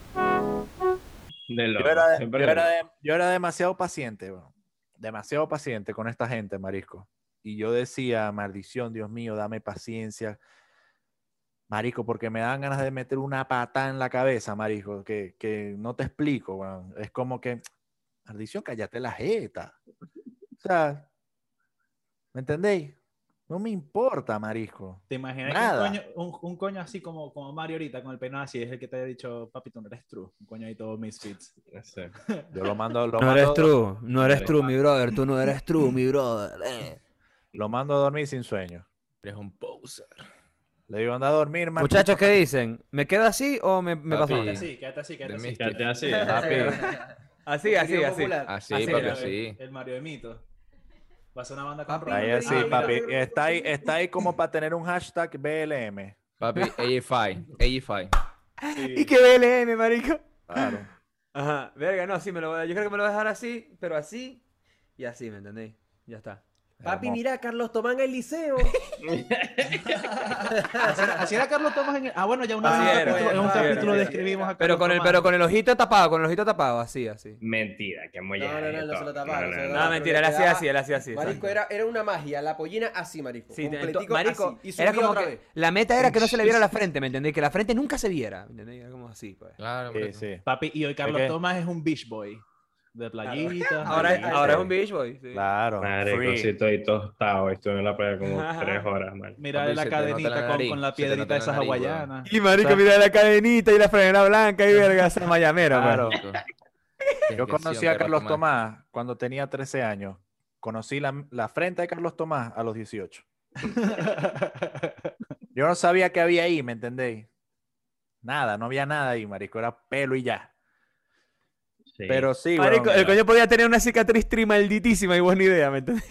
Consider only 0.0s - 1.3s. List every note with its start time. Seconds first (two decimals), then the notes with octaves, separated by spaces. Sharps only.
0.14 C#3 E3 G#3 B3 F#4
0.80 F#4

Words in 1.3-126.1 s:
De Yo loco, era, yo era loco. de- yo era demasiado paciente, demasiado paciente con esta gente, marisco. Y yo decía, maldición, Dios mío, dame paciencia. Marico, porque me dan ganas de meter una patada en la cabeza, marico, que, que no te explico. Es como que, maldición, cállate la jeta. O sea, ¿me entendéis? No me importa, marisco. ¿Te imaginas Nada. que un coño, un, un coño así como, como Mario ahorita con el peinado así es el que te haya dicho, papi, tú no eres true? Un coño ahí todo misfits. Sí. Yo lo mando, lo No mando- eres true, no eres true, mi brother. Tú no eres true, mi brother. eh. lo mando a dormir sin sueño. Eres un poser. Le digo, anda a dormir, man. Muchachos, ¿qué dicen? ¿Me quedo así o me, me paso? Quédate así, quédate así, quédate así. Quédate así. Papi. Así, así, así. Así, Así, papi, el- así. El Mario de Mito. Va a ser una banda con Papi, rock. Ahí mira. papi. Está ahí, está ahí como para tener un hashtag BLM. Papi, AFI. AFI. Sí. Y que BLM, marico. Claro. Ajá, verga, no, sí, me lo voy a- yo creo que me lo voy a dejar así, pero así y así, ¿me entendéis? Ya está. Papi, Hermoso. mira, Carlos Tomán en el liceo. Así era, así era Carlos Tomás en el... Ah, bueno, ya una Así vez en un era, capítulo, en un así era, capítulo así era. describimos a Pero Carlos con el, Tomás. pero con el ojito tapado, con el ojito tapado, así, así. Mentira, que muy No, no, no, no se lo tapaba, no mentira, él pero hacía le así, él hacía así. Marico, exacto. era, era una magia, la pollina así, marico. Sí, completico así, y era como otra que vez. la meta era que no se le viera la frente, ¿me entendéis? Que la frente nunca se viera, ¿me entendéis? Era como así, pues. Claro, Sí, sí. Papi, y hoy Carlos Tomás es un beach boy. De playita. Ahora, Ahí- ahí ahora es un beach boy. sí. Claro. Sí, estoy tostado. Estuve en la playa como tres horas, man. Mira Papi, la cadenita la con, nariz, con la piedrita esa hawaiana. Y marico, O sea- mira la cadenita y la franela blanca y verga, esa mayamera, Claro. pues. Marico. Yo conocí a Carlos Tomás. Tomás cuando tenía 13 años. Conocí la, la frente de Carlos Tomás a los 18. Yo no sabía qué había ahí, ¿me entendéis? Nada, no había nada ahí, marico. Era pelo y ya. Sí. Pero sí, Marico, el coño podía tener una cicatriz trimalditísima y buena idea, ¿me entendés?